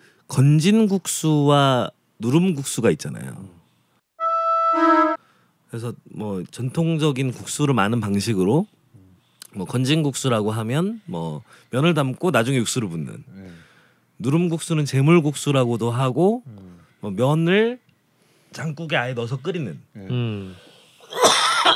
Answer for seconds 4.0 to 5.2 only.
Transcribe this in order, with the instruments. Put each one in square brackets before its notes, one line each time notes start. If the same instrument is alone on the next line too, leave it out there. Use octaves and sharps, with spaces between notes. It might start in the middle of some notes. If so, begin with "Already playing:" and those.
[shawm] E5
[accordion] D#4 E4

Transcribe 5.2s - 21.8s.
그래서 뭐 전통적인 국수를 많은 방식으로 뭐 건진 국수라고 하면 뭐 면을 담고 나중에 육수를 붓는. 누름 국수는 재물 국수라고도 하고 뭐 면을 장국에 아예 넣어서 끓이는. 음.